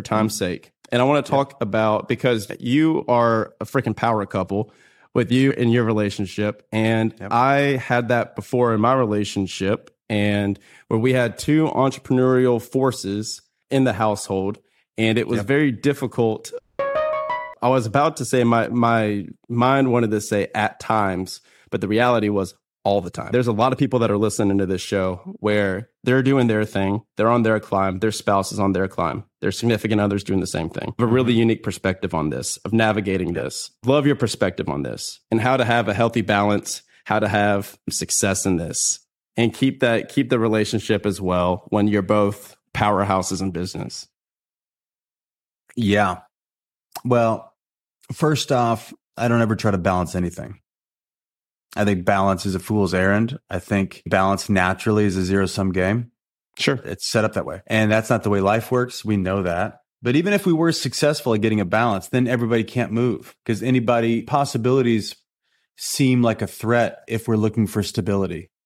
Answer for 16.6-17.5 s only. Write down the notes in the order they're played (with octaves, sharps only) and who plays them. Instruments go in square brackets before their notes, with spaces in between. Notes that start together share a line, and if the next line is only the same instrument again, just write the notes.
[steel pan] C#5
D#5
C#6
B5